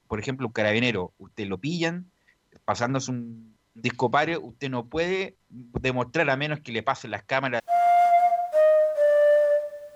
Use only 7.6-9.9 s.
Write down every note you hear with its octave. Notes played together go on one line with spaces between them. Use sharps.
F5
D#5
D5